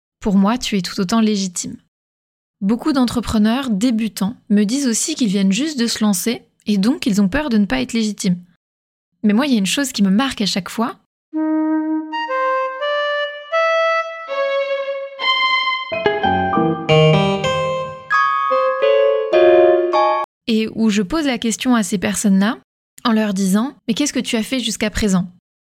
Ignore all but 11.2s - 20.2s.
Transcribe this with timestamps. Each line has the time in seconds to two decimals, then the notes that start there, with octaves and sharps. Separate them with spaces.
11.33 D#4
12.13 A#5
12.29 C5
12.81 D5
13.52 E5
14.31 C#5
15.20 C6
15.92 E5 D#7
16.06 G#4
16.23 F#2 G5 G#5
16.53 E3 A#4 D6
16.89 D#3
17.13 G3
17.44 C5
18.11 C#6 D#6 G#6
18.51 C5
18.82 A4 C5 C#5
19.33 F4 F#4 C#5 D#5
19.93 D#5 G#5 A5 C#6